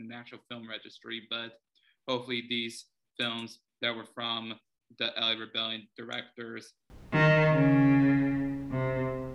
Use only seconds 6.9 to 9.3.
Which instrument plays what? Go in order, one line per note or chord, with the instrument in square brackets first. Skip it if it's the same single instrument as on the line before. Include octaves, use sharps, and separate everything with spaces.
[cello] D#3
C#3
C3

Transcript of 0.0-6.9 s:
the National Film Registry, but hopefully these films that were from the LA Rebellion directors